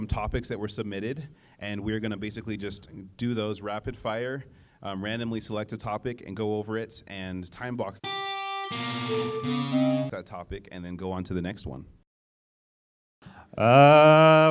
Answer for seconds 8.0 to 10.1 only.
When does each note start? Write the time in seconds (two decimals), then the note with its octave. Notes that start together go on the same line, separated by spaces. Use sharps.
8.04 G4 D6
8.72 B2 A#3
9.08 A4
9.44 C#3 B3
9.71 C4 D#5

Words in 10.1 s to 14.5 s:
that topic, and then go on to the next one. Uh,